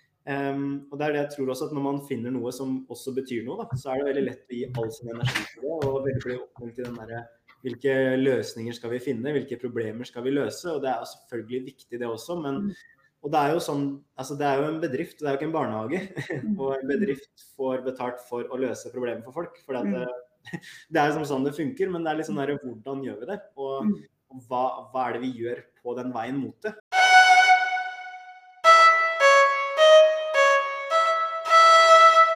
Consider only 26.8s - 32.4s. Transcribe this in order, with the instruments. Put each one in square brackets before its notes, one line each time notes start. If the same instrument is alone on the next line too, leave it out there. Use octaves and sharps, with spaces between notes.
[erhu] F#5
E5
C#5
D#5
C#5
E5
E5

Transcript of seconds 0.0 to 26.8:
Um, og det er det jeg tror også at Når man finner noe som også betyr noe, da, så er det veldig lett å gi all sin energi til det. og veldig oppmuntet til den der, Hvilke løsninger skal vi finne, hvilke problemer skal vi løse? og Det er selvfølgelig viktig, det også. men og det er jo sånn, altså det er jo en bedrift, det er jo ikke en barnehage. og en bedrift får betalt for å løse problemer for folk. for det, det er jo sånn det funker, men det er sånn der, hvordan gjør vi det? Og, og hva, hva, er det vi gjør på den veien mot det?